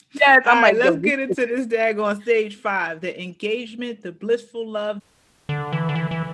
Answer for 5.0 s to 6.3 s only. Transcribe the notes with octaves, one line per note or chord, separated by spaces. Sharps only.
D3
E3
D3
E3
E3